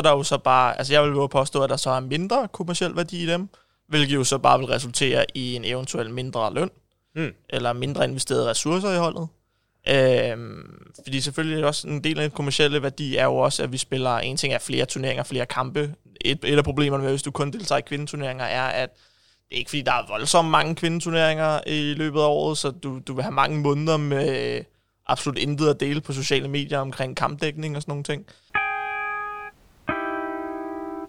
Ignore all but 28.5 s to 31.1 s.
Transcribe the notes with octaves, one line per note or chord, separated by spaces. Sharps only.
G#4 G5
D#4 E4 G4